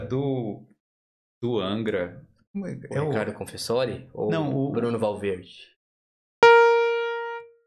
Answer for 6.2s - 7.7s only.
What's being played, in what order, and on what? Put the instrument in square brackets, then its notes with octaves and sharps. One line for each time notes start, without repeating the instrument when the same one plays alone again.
[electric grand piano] A#4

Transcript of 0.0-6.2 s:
do. do Angra. É- O É o, Ricardo Confessori ou Não, o- Bruno Valverde?